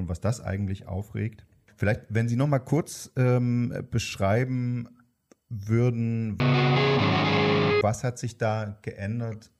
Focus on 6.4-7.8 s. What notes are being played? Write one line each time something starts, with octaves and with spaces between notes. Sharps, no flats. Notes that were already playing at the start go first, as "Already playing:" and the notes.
Already playing: C#3 B3
F#4
G#4
G#2 D#3 F#3 C#4 G#4
F#4
G#4